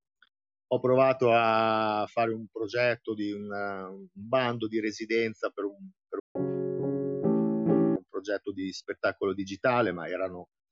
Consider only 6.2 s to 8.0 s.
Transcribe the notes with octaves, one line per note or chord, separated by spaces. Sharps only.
C#3 F#3 C#4
C#3 F#3 C#4
E3 A3 C#4 G4
E3 A3 C#4 G4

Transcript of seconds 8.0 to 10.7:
un, progetto di spettacolo digitale, ma erano